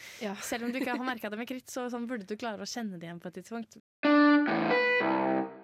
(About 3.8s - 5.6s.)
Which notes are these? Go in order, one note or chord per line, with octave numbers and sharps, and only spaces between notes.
D4
E2 A2
B4
C2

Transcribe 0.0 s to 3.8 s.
Selv om du ikke har merka det med kritt, så sånn, burde du klare å kjenne det igjen på et tidspunkt.